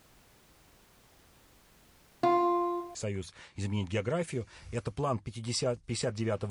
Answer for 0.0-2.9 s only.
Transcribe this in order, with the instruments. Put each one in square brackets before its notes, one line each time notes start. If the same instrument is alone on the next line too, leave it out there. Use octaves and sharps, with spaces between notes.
[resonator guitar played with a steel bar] F4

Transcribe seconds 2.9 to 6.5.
Союз изменить географию. Это план 50, 59